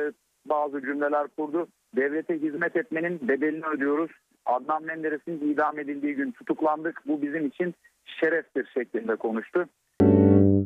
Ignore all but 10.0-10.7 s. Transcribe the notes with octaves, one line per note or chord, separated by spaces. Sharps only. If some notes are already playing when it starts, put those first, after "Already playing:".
Already playing: G2 A3 C#4 F#4 A4